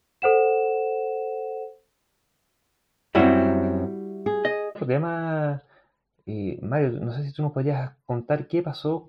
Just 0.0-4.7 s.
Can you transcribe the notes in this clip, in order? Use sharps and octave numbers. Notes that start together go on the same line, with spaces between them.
A4 C5 F#5 E7
F#2 G3 C4 E4 F#4
G#4
D#5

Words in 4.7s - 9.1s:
otro tema, eh, Mario, no sé si tú nos podrías contar qué pasó